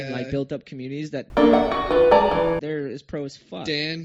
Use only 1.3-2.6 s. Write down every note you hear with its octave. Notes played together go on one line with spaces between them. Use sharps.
A#3 D4 A4
E5 F#5
F#4
F4 B4
G#3 D5 A5 A#5
E3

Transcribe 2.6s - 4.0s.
they're as pro as fuck. Dan,